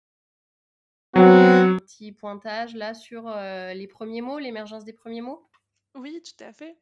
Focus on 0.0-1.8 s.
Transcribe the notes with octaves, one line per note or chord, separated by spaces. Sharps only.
F#3 B3 C4 F#4